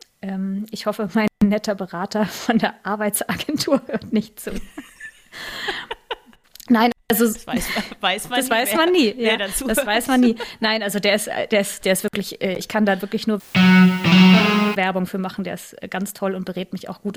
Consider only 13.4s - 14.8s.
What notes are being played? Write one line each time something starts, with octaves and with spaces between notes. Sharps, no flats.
F#3
E3
F#3
A3
G#3